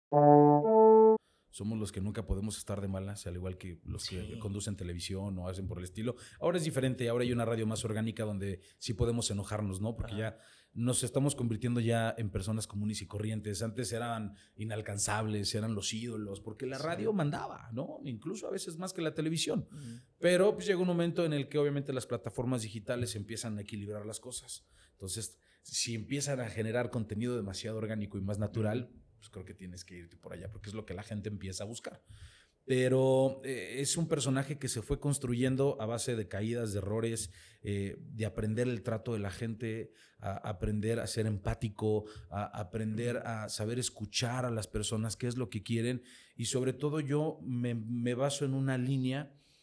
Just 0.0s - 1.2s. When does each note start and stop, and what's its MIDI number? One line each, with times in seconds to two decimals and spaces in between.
0.13 0.57 50
0.63 1.14 57
0.63 1.14 69